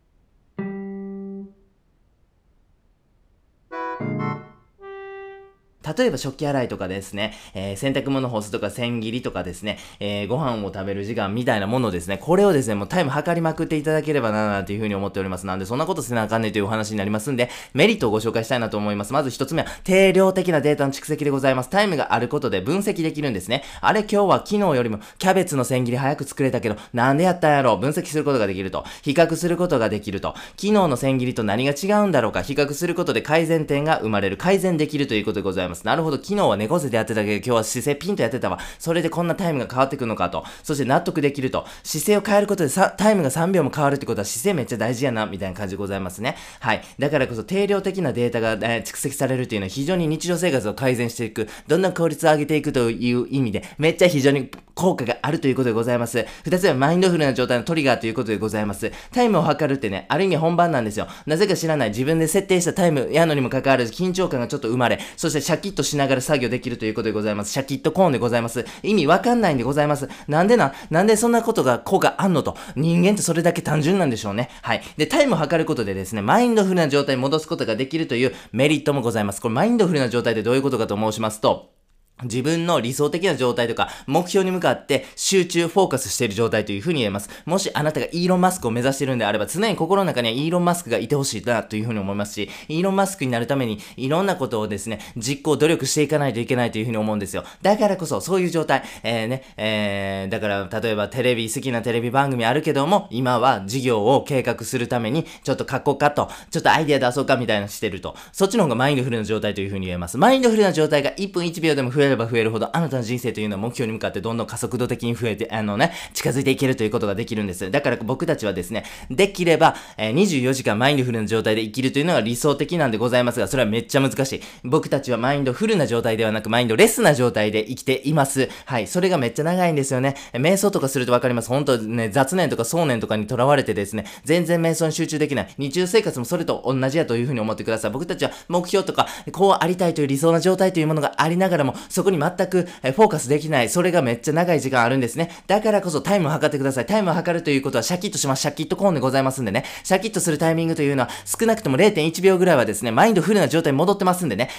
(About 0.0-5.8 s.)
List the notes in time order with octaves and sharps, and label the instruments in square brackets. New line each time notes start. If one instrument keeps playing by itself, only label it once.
[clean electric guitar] G3
[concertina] E4 F#4 B4
[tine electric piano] A#2 D3 G#3 [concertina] F5
[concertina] F#4 A4 C6
[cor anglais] G4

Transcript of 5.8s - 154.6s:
例えば食器洗いとかですね、ねえー、洗濯物干すとか千切りとかですね、えー、ご飯を食べる時間みたいなものですね、これをですね、もうタイム測りまくっていただければな、なんていうふうに思っております。なんで、そんなことせなあかんねというお話になりますんで、メリットをご紹介したいなと思います。まず一つ目は、定量的なデータの蓄積でございます。タイムがあることで分析できるんですね。あれ今日は昨日よりもキャベツの千切り早く作れたけど、なんでやったんやろう分析することができると。比較することができると。昨日の千切りと何が違うんだろうか。比較することで改善点が生まれる。改善できるということでございます。なるほど。昨日は猫背でやってたけど、今日は姿勢ピンとやってたわ。それでこんなタイムが変わってくるのかと。そして納得できると。姿勢を変えることでさ、タイムが3秒も変わるってことは姿勢めっちゃ大事やな、みたいな感じでございますね。はい。だからこそ定量的なデータが、えー、蓄積されるというのは非常に日常生活を改善していく。どんどん効率を上げていくという意味で、めっちゃ非常に効果があるということでございます。二つ目はマインドフルな状態のトリガーということでございます。タイムを測るってね、ある意味本番なんですよ。なぜか知らない自分で設定したタイムやのにもかかわらず緊張感がちょっと生まれ、そしてシャキッとしながら作業できるといういうことでございます。シャキッとコーンでございます。意味わかんないんでございます。なんでな、なんでそんなことが効果あんのと。人間ってそれだけ単純なんでしょうね。はい。で、タイムを測ることでですね、マインドフルな状態に戻すことができるというメリットもございます。これマインドフルな状態でどういうことかと申しますと、自分の理想的な状態とか、目標に向かって集中、フォーカスしている状態というふうに言えます。もしあなたがイーロン・マスクを目指しているんであれば、常に心の中にはイーロン・マスクがいてほしいなというふうに思いますし、イーロン・マスクになるためにいろんなことをですね、実行、努力していかないといけないというふうに思うんですよ。だからこそ、そういう状態、えー、ね、えー、だから、例えばテレビ、好きなテレビ番組あるけども、今は事業を計画するために、ちょっと過去かと、ちょっとアイデア出そうかみたいなしてると、そっちの方がマインドフルな状態というふうに言えます。マインドフルな状態が1分1秒でも増えれば増えるほど、あなたの人生というのは目標に向かってどんどん加速度的に増えて、あのね、近づいていけるということができるんです。だから僕たちはですね、できれば、えー、24時間マインドフルな状態で生きるというのが理想的なんでございますが、それはめっちゃ難しい。僕たちはマインドフルな状態ではなく、マインドレスな状態で生きています。はい。それがめっちゃ長いんですよね。瞑想とかするとわかります？本当ね、雑念とか想念とかにとらわれてですね、全然瞑想に集中できない。日常生活もそれと同じやというふうに思ってください。僕たちは目標とか、こうありたいという理想な状態というものがありながらも、そこに全くフォーカスできない。それがめっちゃ長い時間あるんですね。だからこそタイムを測ってください。タイムを測るということはシャキッとします。シャキッとコーンでございますんでね。シャキッとするタイミングというのは少なくとも0.1秒ぐらいはですね、マインドフルな状態に戻ってますんでね。